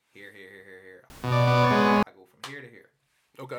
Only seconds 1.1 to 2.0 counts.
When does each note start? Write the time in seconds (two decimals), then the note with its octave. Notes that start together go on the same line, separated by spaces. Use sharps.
1.24 B2
1.32 D5
1.47 B3
1.63 C#5
1.71 G#3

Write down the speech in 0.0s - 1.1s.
here, here, here, here, here.